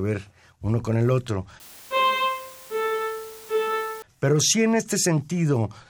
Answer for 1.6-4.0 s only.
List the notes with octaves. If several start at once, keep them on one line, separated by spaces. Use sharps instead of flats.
C5
A4
A4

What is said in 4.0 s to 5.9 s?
Pero sí en este sentido